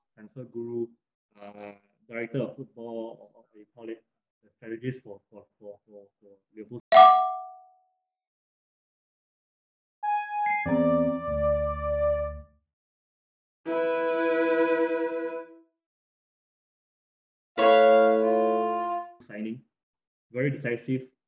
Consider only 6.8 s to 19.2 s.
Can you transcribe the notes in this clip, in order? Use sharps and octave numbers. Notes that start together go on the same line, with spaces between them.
E5 F#5 D6
G#5
C7
E2 C4 D5 A#5
D2
E4 B4
A2 B4 C#5 F5
F4